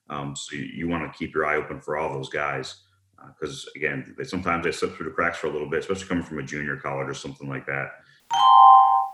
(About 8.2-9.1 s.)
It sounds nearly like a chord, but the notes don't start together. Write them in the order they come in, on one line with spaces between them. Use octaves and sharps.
A#5 G5 G#5 C6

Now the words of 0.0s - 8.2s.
Um, so you, you want to keep your eye open for all those guys because uh, again, they, sometimes they slip through the cracks for a little bit, especially coming from a junior college or something like that.